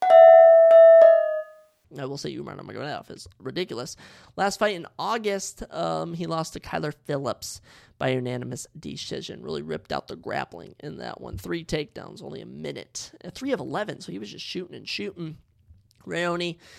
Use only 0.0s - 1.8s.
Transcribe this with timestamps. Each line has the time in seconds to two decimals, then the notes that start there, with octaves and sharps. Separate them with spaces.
0.02 F#5
0.10 E5
0.71 E5
1.02 D#5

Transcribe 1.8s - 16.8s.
I will say Umar Nurmagomedov is ridiculous. Last fight in August, um, he lost to Kyler Phillips by unanimous decision. Really ripped out the grappling in that one. Three takedowns, only a minute. Uh, three of 11, so he was just shooting and shooting. Raoni,